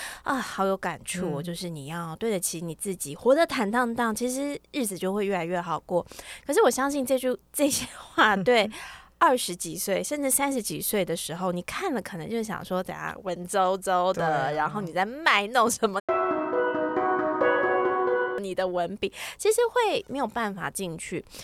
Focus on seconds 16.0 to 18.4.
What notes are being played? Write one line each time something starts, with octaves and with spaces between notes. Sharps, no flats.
F#4 E5
D#4
B4
D#4
F#4
D#4
B4 C#5
F#4
F#4
B4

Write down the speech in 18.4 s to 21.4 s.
你的文笔其实会没有办法进去。